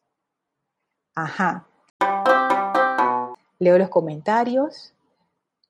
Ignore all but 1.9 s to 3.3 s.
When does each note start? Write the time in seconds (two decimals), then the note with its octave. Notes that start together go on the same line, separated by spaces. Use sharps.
2.01 G3
2.26 C4 G4
2.50 G3
2.75 C4 G4
2.98 B2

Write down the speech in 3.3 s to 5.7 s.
Leo los comentarios.